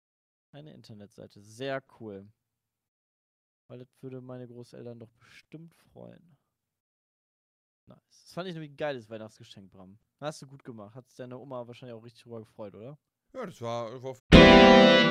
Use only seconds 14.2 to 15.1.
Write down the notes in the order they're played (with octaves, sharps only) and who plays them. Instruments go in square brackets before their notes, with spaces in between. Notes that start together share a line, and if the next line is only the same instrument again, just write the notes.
[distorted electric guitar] E3 [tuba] G3 [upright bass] A#3 [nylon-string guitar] B3 E4 C5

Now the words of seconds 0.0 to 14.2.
eine Internetseite. Sehr cool. Weil das würde meine Großeltern doch bestimmt freuen. Nice. Das fand ich nämlich ein geiles Weihnachtsgeschenk, Bram. Hast du gut gemacht. Hat deine Oma wahrscheinlich auch richtig drüber gefreut, oder? Ja, das war, war auf